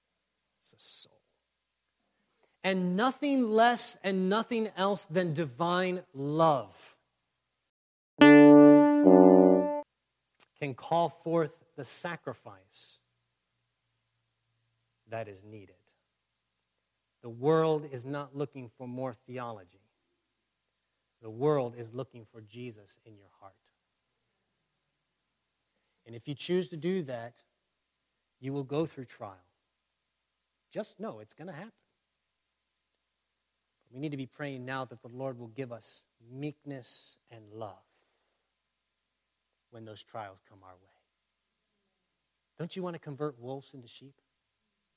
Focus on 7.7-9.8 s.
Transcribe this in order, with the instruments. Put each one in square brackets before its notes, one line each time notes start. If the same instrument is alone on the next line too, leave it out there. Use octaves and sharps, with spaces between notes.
[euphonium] D3 [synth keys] D4
[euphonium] F#2